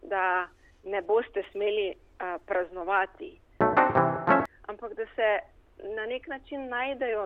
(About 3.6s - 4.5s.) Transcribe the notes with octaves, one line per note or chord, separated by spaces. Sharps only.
B1 A3
C4 D4 D#4 F#4 C5
C3 E3
F3 A3 C#4 E5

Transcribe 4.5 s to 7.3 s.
ampak da se na nek način najdejo